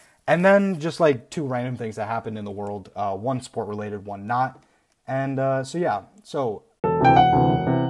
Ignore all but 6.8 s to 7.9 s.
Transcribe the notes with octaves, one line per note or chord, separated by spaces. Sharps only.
E1 A4
D2 C3 E3 G5
E1 F#5
D2 C3 E3
E1
C3 E3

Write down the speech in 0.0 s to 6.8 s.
And then just like two random things that happened in the world uh, one sport related, one not. And uh, so, yeah, so